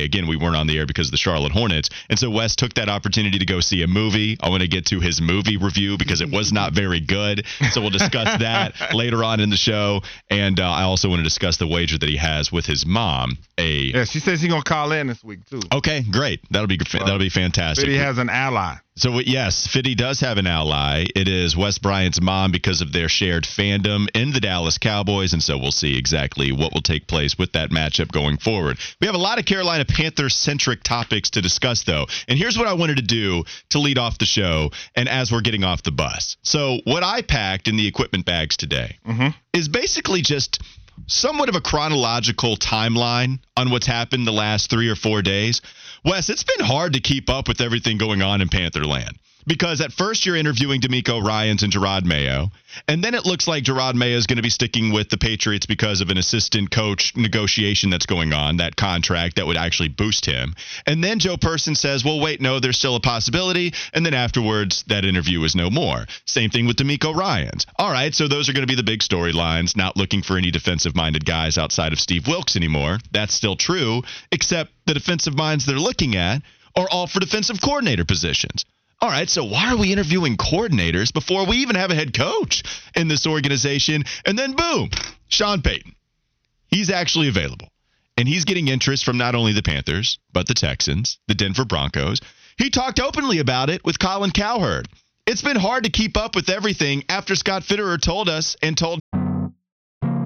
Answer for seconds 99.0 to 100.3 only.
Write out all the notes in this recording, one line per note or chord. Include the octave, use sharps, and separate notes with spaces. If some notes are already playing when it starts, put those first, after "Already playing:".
F#2 D3 F#3 B3
C#3 F3 A#3